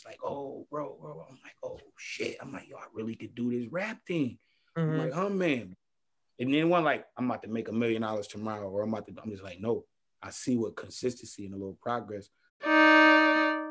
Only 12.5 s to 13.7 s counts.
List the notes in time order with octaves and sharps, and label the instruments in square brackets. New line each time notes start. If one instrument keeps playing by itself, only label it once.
[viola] D#4 D5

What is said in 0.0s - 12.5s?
like, "Oh, bro, bro." I'm like, "Oh shit!" I'm like, "Yo, I really could do this rap thing." Mm-hmm. I'm like, "Oh man," and then one like, "I'm about to make a million dollars tomorrow," or I'm about to. I'm just like, "No, I see what consistency and a little progress.